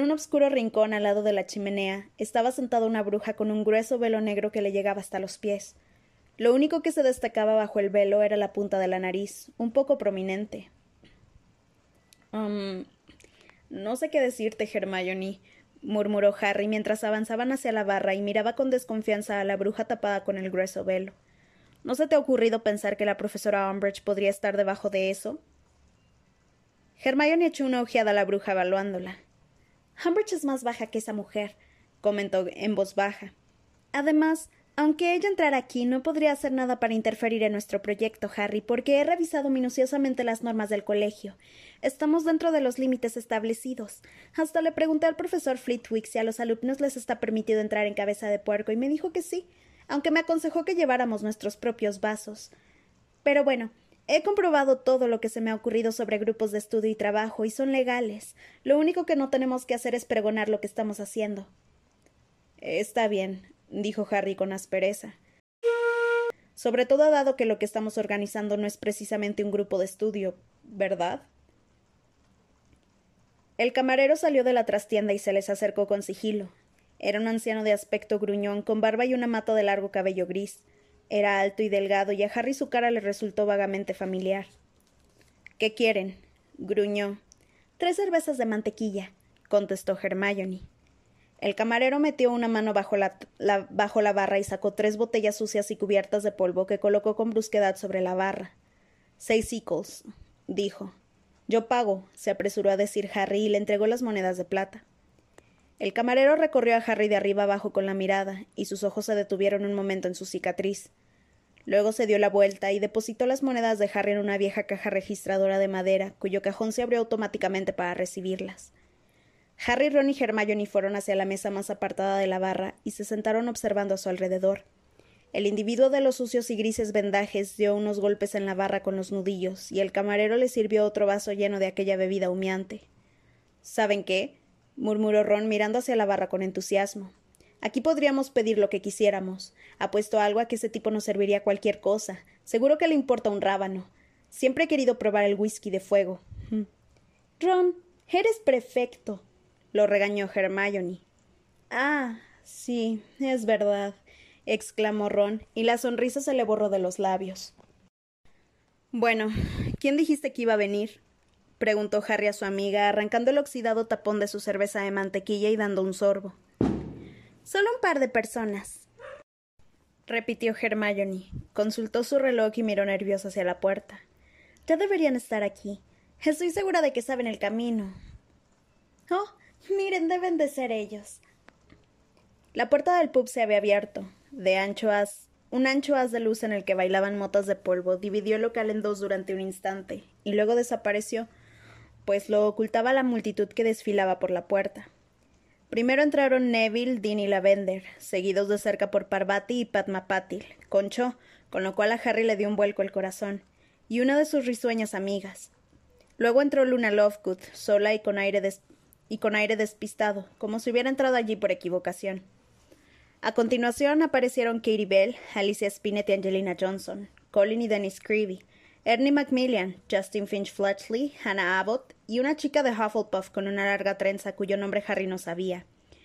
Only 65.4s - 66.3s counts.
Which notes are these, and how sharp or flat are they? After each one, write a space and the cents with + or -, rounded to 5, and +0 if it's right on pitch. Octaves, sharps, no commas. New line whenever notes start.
A#4 +20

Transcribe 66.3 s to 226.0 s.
Sobre todo dado que lo que estamos organizando no es precisamente un grupo de estudio, ¿verdad? El camarero salió de la trastienda y se les acercó con sigilo. Era un anciano de aspecto gruñón, con barba y una mata de largo cabello gris. Era alto y delgado, y a Harry su cara le resultó vagamente familiar. ¿Qué quieren? gruñó. Tres cervezas de mantequilla, contestó Hermione. El camarero metió una mano bajo la, bajo la barra y sacó tres botellas sucias y cubiertas de polvo que colocó con brusquedad sobre la barra. Seis sickles, dijo. Yo pago, se apresuró a decir Harry y le entregó las monedas de plata. El camarero recorrió a Harry de arriba abajo con la mirada, y sus ojos se detuvieron un momento en su cicatriz. Luego se dio la vuelta y depositó las monedas de Harry en una vieja caja registradora de madera, cuyo cajón se abrió automáticamente para recibirlas. Harry, Ron y Hermione fueron hacia la mesa más apartada de la barra y se sentaron observando a su alrededor. El individuo de los sucios y grises vendajes dio unos golpes en la barra con los nudillos, y el camarero le sirvió otro vaso lleno de aquella bebida humeante. ¿Saben qué? murmuró Ron mirando hacia la barra con entusiasmo. Aquí podríamos pedir lo que quisiéramos. Apuesto algo a que ese tipo nos serviría cualquier cosa. Seguro que le importa un rábano. Siempre he querido probar el whisky de fuego. Ron, eres perfecto, lo regañó Hermione. Ah, sí, es verdad, exclamó Ron, y la sonrisa se le borró de los labios. Bueno, ¿quién dijiste que iba a venir? preguntó Harry a su amiga, arrancando el oxidado tapón de su cerveza de mantequilla y dando un sorbo. Solo un par de personas. repitió Hermione. Consultó su reloj y miró nerviosa hacia la puerta. Ya deberían estar aquí. Estoy segura de que saben el camino. Oh, Miren, deben de ser ellos. La puerta del pub se había abierto. de ancho haz, un ancho haz de luz en el que bailaban motas de polvo, dividió el local en dos durante un instante, y luego desapareció, pues lo ocultaba la multitud que desfilaba por la puerta. Primero entraron Neville, Dean y Lavender, seguidos de cerca por Parvati y Padma Patil, Concho, con lo cual a Harry le dio un vuelco el corazón, y una de sus risueñas amigas. Luego entró Luna Lovegood, sola y con aire, y con aire despistado, como si hubiera entrado allí por equivocación. A continuación aparecieron Katie Bell, Alicia Spinett y Angelina Johnson, Colin y Dennis Creevy, Ernie Macmillan, Justin Finch Fletchley, Hannah Abbott y una chica de Hufflepuff con una larga trenza cuyo nombre Harry no sabía.